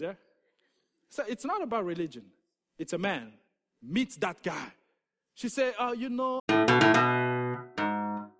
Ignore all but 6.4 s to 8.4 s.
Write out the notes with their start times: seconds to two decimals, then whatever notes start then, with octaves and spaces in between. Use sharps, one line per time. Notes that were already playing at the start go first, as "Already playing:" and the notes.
6.49 A2
6.68 B2
6.81 A2
6.94 B2
7.78 G#2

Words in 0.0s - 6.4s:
yeah? So it's not about religion. It's a man. Meets that guy. She said, oh, you know,